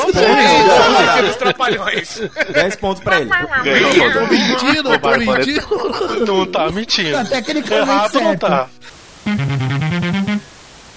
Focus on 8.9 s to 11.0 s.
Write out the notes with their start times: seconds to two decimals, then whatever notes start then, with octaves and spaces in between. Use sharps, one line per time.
9.27 G#3
9.38 C#3
9.49 C#3
9.59 C3
9.70 C#3
9.81 D#3
9.91 F3
10.02 F3
10.13 G3
10.28 G#3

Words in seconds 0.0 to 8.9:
pontos. Música dos Trapalhões. 10 pontos pra ele. Ganhou. Tô mentindo, tô mentindo. Não tá mentindo. Tá tecnicamente Errado não certo. tá.